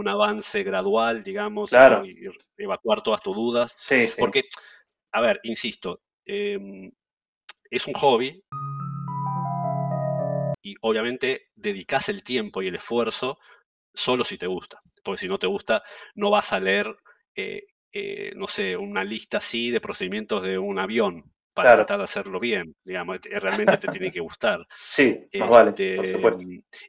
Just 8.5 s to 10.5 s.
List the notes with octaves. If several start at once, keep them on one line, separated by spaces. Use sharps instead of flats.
C#3 D#6
F3 E6
C#3 B5
G5
F3
F5
C#3 E5
F3 D#5
C#3 D5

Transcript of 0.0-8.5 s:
un avance gradual, digamos, y, evacuar todas tus dudas. Porque, a ver, insisto, em, es un hobby